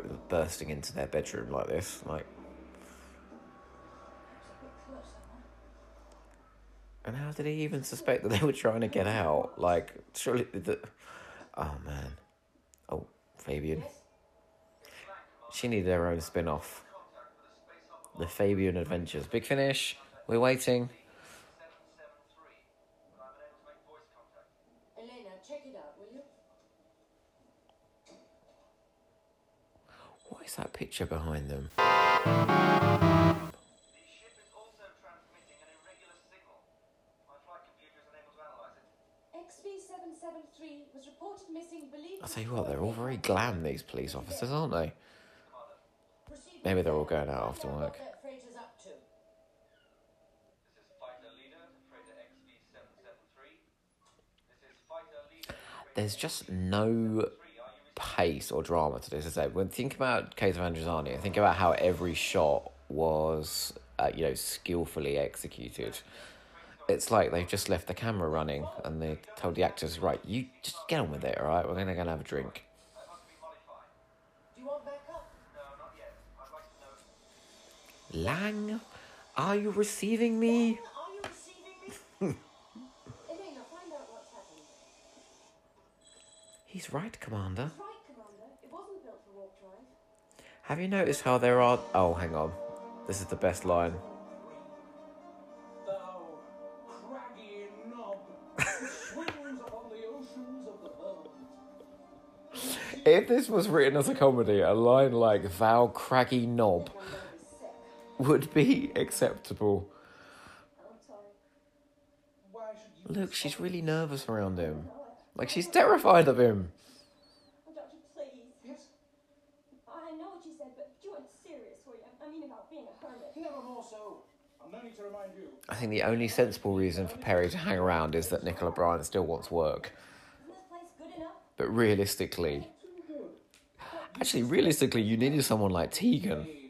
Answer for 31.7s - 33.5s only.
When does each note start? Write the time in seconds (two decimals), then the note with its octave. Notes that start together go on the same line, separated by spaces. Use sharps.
31.78 G4 A4 B4 C5 D#5 F5
32.26 A2 D3 E3
32.48 D#3 F#3 G#3 C#4 F4 G4
32.81 G#2 D3 F3
33.01 E2 G2 D#3 E3